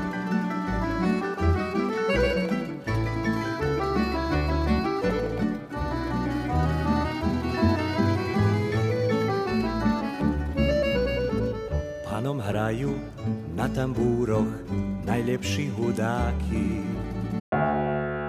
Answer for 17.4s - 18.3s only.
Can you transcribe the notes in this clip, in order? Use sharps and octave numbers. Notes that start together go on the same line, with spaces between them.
D2